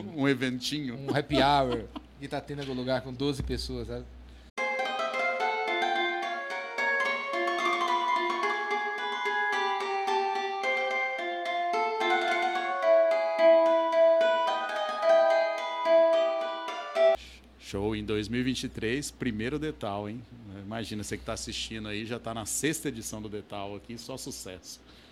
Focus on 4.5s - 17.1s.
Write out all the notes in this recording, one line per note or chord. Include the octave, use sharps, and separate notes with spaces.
C5 G#5
G5
D#5
E5
C5
F5
A4 F#5
F4
G5
F4
C#5 F5
A#4 F#5
C#5 A#5
C6
C#5 C#6
F4
C#6
F4 D#6
D6
C#6
C6
B4 B5
C6
F4
C#6
G#4
D6
G#4 D6
B4
C6
G#4
G4 B5
G4 A#5
G4 A5
G4
C5
G5
C5
F4
F4
A4
F4 G5
F#5
F5
F4 F#5
F#5
C#5
E4
G#4
E4
B4
E4
B4
D#5 G5
G#5
D#5
G#5
E4
G5
G#4
B4
E4
G4 D#5
B4
D5 F5
G4 E5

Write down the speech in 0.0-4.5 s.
Um eventinho. um happy hour que tá tendo em algum lugar com 12 pessoas, sabe?